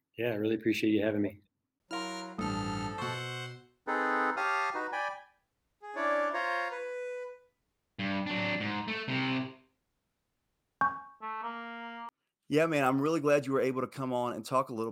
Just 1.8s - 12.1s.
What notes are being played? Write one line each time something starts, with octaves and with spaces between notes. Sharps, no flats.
F#3 E4 A#4 F5 C6 F6
A1 G2 F3 A4 D#6 F6
B2 C5 F#5 C#6 E6
C4 D#4 G#4 A4 B4
G4 C#5 F5 A5 D#6 F6
D#4 F#4 B4
D5 G5 G#5 B5
G#4
C#4 D4 E4 C#5 D5
F4 C5 C#5 A#5
B4
G2
F#3 D4
G#2
A3
C3 E4
G#5 C#6 G6
A3
A#3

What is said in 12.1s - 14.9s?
Yeah, man, I'm really glad you were able to come on and talk a little